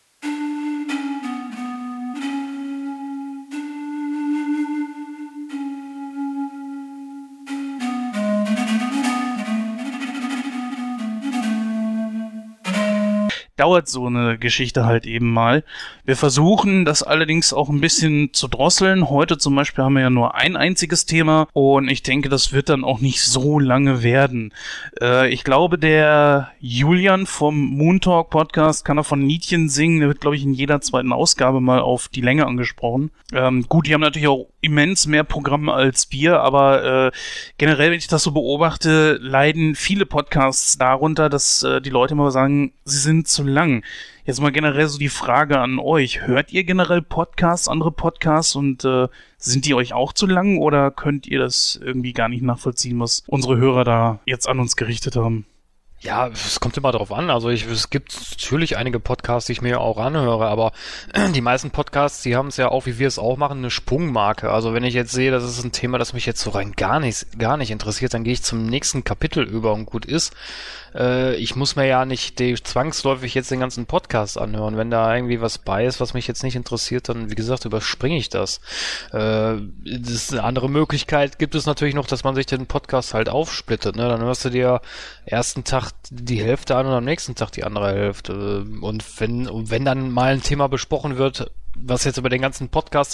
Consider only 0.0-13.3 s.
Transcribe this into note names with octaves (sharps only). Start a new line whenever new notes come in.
D4
C#4
B3
A3
B3
D4
C#4
D4
C#4
C#4
B3
G#3
A3
B3
A3
B3
C#4
B3
G#3
A3
B3
C#4
B3
C#4
B3
C#4
B3
C#4
B3
C#4
B3
C#4
B3
A3
C#4
B3
A3
F#3
G#3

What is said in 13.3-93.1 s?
dauert so eine Geschichte halt eben mal. Wir versuchen das allerdings auch ein bisschen zu drosseln. Heute zum Beispiel haben wir ja nur ein einziges Thema und ich denke, das wird dann auch nicht so lange werden. Äh, ich glaube, der Julian vom Moon Talk Podcast kann er von Niedchen singen. Der wird, glaube ich, in jeder zweiten Ausgabe mal auf die Länge angesprochen. Ähm, gut, die haben natürlich auch immens mehr Programme als wir, aber äh, generell, wenn ich das so beobachte, leiden viele Podcasts darunter, dass äh, die Leute immer sagen, sie sind zu lang. Jetzt mal generell so die Frage an euch. Hört ihr generell Podcasts, andere Podcasts und äh, sind die euch auch zu lang oder könnt ihr das irgendwie gar nicht nachvollziehen, was unsere Hörer da jetzt an uns gerichtet haben? Ja, es kommt immer darauf an. Also ich, es gibt natürlich einige Podcasts, die ich mir auch anhöre, aber die meisten Podcasts, die haben es ja auch, wie wir es auch machen, eine Sprungmarke. Also wenn ich jetzt sehe, das ist ein Thema, das mich jetzt so rein gar nicht, gar nicht interessiert, dann gehe ich zum nächsten Kapitel über und gut ist. Äh, ich muss mir ja nicht die, zwangsläufig jetzt den ganzen Podcast anhören. Wenn da irgendwie was bei ist, was mich jetzt nicht interessiert, dann, wie gesagt, überspringe ich das. Äh, das ist eine andere Möglichkeit gibt es natürlich noch, dass man sich den Podcast halt aufsplittet. Ne? Dann hörst du dir ersten Tag die Hälfte an und am nächsten Tag die andere Hälfte. Und wenn, wenn dann mal ein Thema besprochen wird, was jetzt über den ganzen Podcast